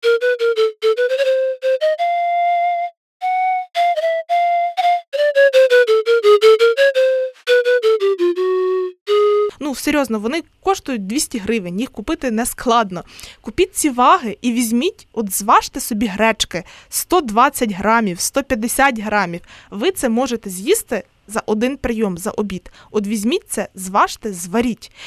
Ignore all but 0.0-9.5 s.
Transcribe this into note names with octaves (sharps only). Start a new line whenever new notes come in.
A#4
B4
A#4
A4
A4
B4
C5
C#5
C5
C5
D#5
F5
F#5
F5
D#5
E5
F5
F#5
F5
C#5
D5
C#5
C5
B4
A4
A#4
G#4
A4
A#4
C#5
C5
B4
B4
A4
G4
F4
F#4
G#4